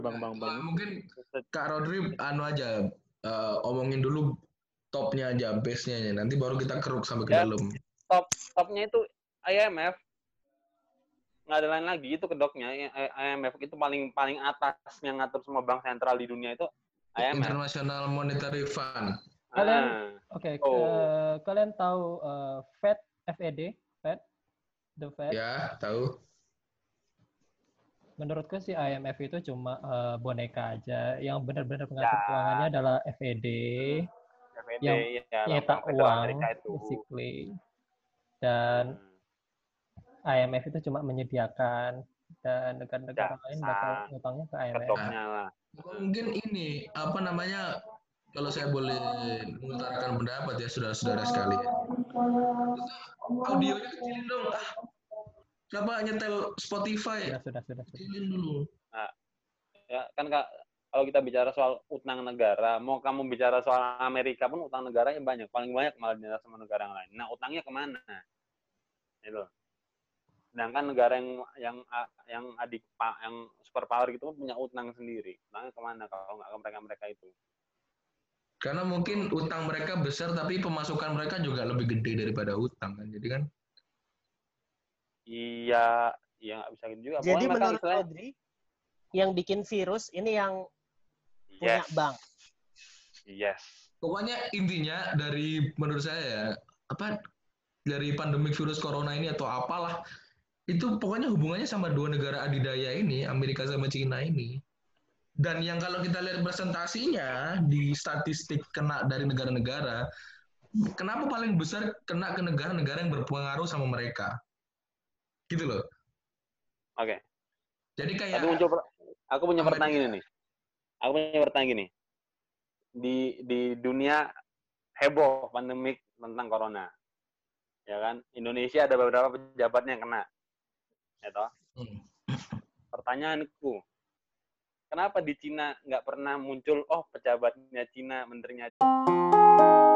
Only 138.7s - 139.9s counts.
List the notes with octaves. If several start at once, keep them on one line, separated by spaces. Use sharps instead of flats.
C4
F3
G#4
D#4